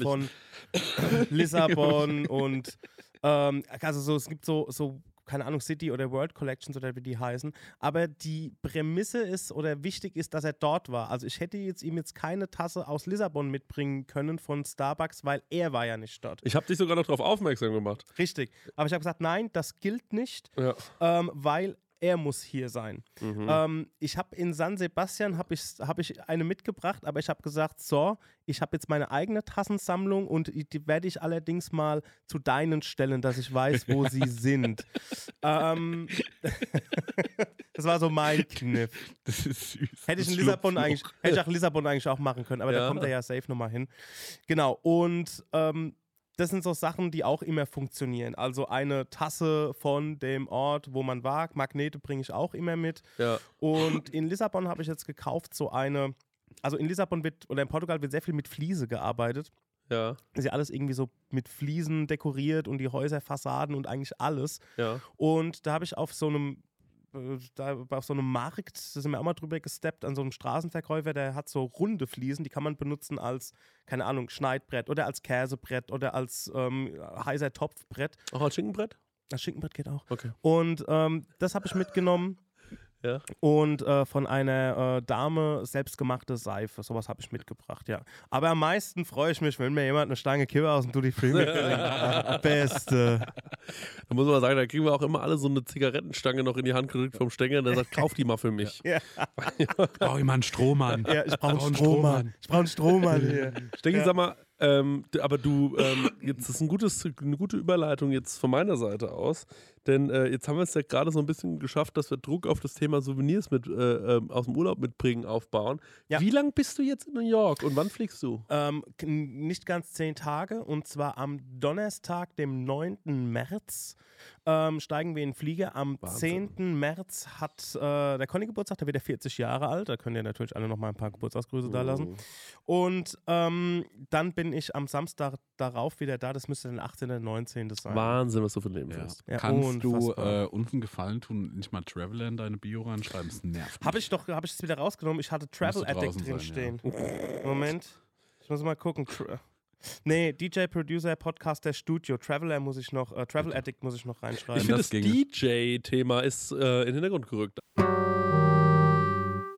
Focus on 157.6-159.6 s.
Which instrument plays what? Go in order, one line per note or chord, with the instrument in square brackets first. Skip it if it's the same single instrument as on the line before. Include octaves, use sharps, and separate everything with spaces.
[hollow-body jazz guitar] G2 F#3 [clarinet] G4
[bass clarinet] D#3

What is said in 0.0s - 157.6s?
von Lissabon und ähm, also so, es gibt so, so keine Ahnung, City oder World Collections oder wie die heißen. Aber die Prämisse ist oder wichtig ist, dass er dort war. Also ich hätte jetzt ihm jetzt keine Tasse aus Lissabon mitbringen können von Starbucks, weil er war ja nicht dort. Ich habe dich sogar noch darauf aufmerksam gemacht. Richtig. Aber ich habe gesagt, nein, das gilt nicht, Ja. ähm, weil er muss hier sein. Mhm. Ähm, ich habe in San Sebastian habe ich, hab ich eine mitgebracht, aber ich habe gesagt, so, ich habe jetzt meine eigene Tassensammlung und die werde ich allerdings mal zu deinen stellen, dass ich weiß, wo sie sind. Ähm, das war so mein Kniff. Das ist süß. Hätte ich in Lissabon eigentlich, hätte ich auch Lissabon eigentlich auch machen können, aber da Ja. kommt er ja safe nochmal hin. Genau, und ähm, das sind so Sachen, die auch immer funktionieren. Also eine Tasse von dem Ort, wo man war, Magnete bringe ich auch immer mit. Ja. Und in Lissabon habe ich jetzt gekauft so eine, also in Lissabon wird, oder in Portugal wird sehr viel mit Fliese gearbeitet. Ja. Ist ja alles irgendwie so mit Fliesen dekoriert und die Häuserfassaden und eigentlich alles. Ja. Und da habe ich auf so einem da auf so einem Markt, da sind wir auch mal drüber gesteppt, an so einem Straßenverkäufer, der hat so runde Fliesen, die kann man benutzen als, keine Ahnung, Schneidbrett oder als Käsebrett oder als ähm, heißer Topfbrett. Auch als Schinkenbrett? Das Schinkenbrett geht auch. Okay. Und ähm, das habe ich mitgenommen Ja. und äh, von einer äh, Dame selbstgemachte Seife. Sowas habe ich mitgebracht, ja. Aber am meisten freue ich mich, wenn mir jemand eine Stange Kippe aus dem Duty Free mitbringt. Beste. Da muss man sagen, da kriegen wir auch immer alle so eine Zigarettenstange noch in die Hand gedrückt vom Stänger, der sagt, kauf die mal für mich. Ja, Brauche ich mal einen Strohmann. ja ich brauche Brauch einen Strohmann. Ich brauche einen Strohmann hier. Stengi, Ja. sag mal, ähm, aber du, ähm, jetzt ist ein gutes, eine gute Überleitung jetzt von meiner Seite aus, denn äh, jetzt haben wir es ja gerade so ein bisschen geschafft, dass wir Druck auf das Thema Souvenirs mit, äh, ähm, aus dem Urlaub mitbringen aufbauen. Ja. Wie lange bist du jetzt in New York und wann fliegst du? Ähm, nicht ganz zehn Tage und zwar am Donnerstag, dem 9. März, ähm, steigen wir in Flieger. Am Wahnsinn. 10. März hat äh, der Conny Geburtstag, da wird er 40 Jahre alt. Da könnt ihr natürlich alle noch mal ein paar Geburtstagsgrüße da lassen. Und ähm, dann bin ich am Samstag darauf wieder da. Das müsste dann 18. oder 19. sein. Wahnsinn, was du für ein Leben Ja. führst. Ja, Kannst du äh, uns einen Gefallen tun und nicht mal Traveler in deine Bio reinschreiben? Das nervt. Habe ich doch, habe ich es wieder rausgenommen. Ich hatte Travel Addict draußen drin sein, stehen. Moment. Ich muss mal gucken. Tra nee, DJ, Producer, Podcaster, Studio. Traveler muss ich noch, äh, Travel Addict muss ich noch Ich reinschreiben. finde, das, das. DJ-Thema ist äh, in den Hintergrund gerückt.